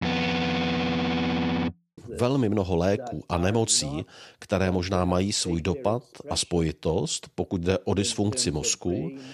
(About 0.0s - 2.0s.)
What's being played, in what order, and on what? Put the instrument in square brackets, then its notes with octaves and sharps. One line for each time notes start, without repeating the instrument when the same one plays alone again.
[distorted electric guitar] F2 B3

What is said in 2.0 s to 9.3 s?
velmi mnoho léků a nemocí, které možná mají svůj dopad a spojitost, pokud jde o dysfunkci mozku,